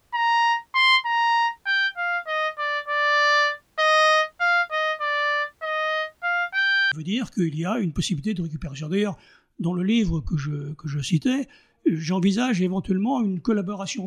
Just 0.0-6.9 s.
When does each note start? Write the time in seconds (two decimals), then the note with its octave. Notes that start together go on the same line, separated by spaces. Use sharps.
0.14 A#5
0.75 C6
1.06 A#5
1.66 G5
1.97 F5
2.27 D#5
2.58 D5
2.88 D5
3.79 D#5
4.41 F5
4.71 D#5
5.01 D5
5.63 D#5
6.23 F5
6.54 G5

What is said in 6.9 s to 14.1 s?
veut dire qu'il y a une possibilité de récupération. D'ailleurs, dans le livre que je, que je citais, j'envisage éventuellement une collaboration